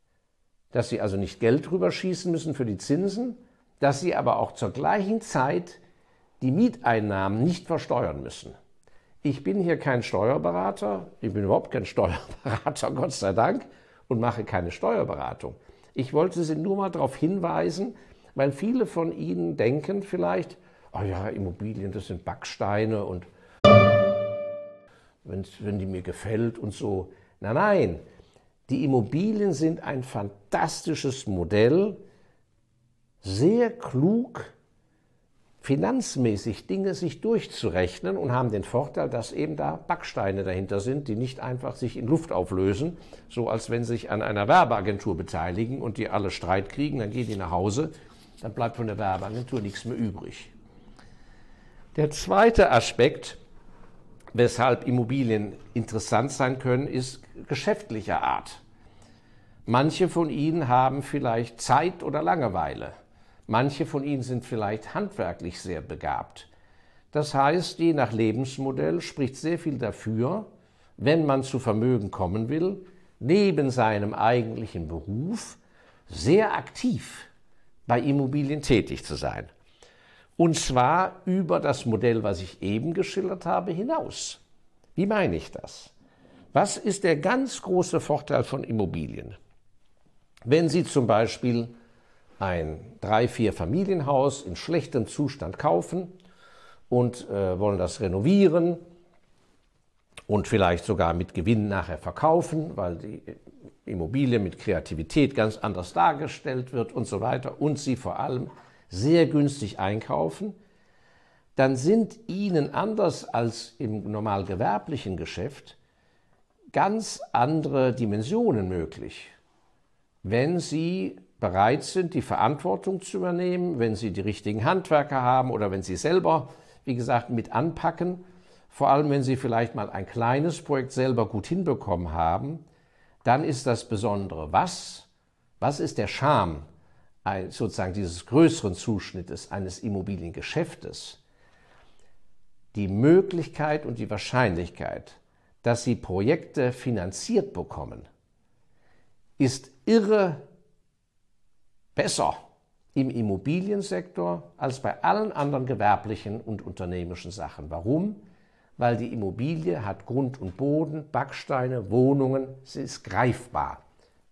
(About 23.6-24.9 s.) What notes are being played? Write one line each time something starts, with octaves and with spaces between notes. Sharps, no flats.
D5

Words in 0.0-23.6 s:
dass sie also nicht Geld rüberschießen müssen für die Zinsen, dass sie aber auch zur gleichen Zeit die Mieteinnahmen nicht versteuern müssen. Ich bin hier kein Steuerberater, ich bin überhaupt kein Steuerberater, Gott sei Dank, und mache keine Steuerberatung. Ich wollte Sie nur mal darauf hinweisen, weil viele von Ihnen denken vielleicht, oh ja, Immobilien, das sind Backsteine und